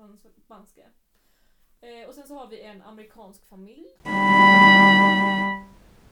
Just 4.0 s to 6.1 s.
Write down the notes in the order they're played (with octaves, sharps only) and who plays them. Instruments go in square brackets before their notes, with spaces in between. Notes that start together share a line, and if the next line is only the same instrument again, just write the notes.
[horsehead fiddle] G3 B5